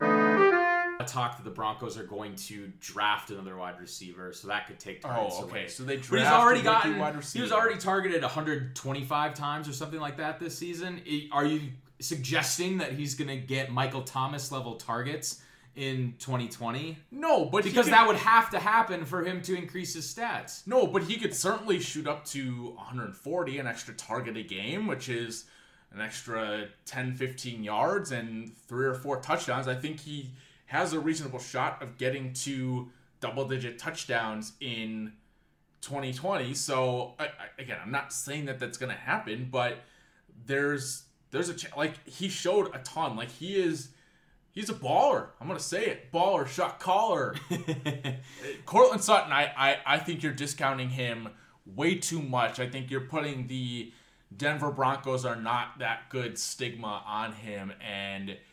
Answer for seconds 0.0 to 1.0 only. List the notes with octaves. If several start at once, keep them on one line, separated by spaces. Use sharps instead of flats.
D3 E3 A3 B3 D#4
G4
F4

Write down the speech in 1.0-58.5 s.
of talk that the Broncos are going to draft another wide receiver, so that could take targets Oh, okay. away. So they But he's already gotten. wide He was already targeted 125 times or something like that this season. Are you suggesting that he's gonna get Michael Thomas level targets in 2020? No, but Because could- that would have to happen for him to increase his stats. No, but he could certainly shoot up to 140, an extra target a game, which is an extra 10, 15 yards and three or four touchdowns. I think he has a reasonable shot of getting to double digit touchdowns in 2020. So, I, I, again, I'm not saying that that's going to happen, but there's there's a ch- like he showed a ton. Like he is he's a baller. I'm gonna say it, baller, shot caller. Courtland Sutton, I, I I think you're discounting him way too much. I think you're putting the Denver Broncos are not that good stigma on him and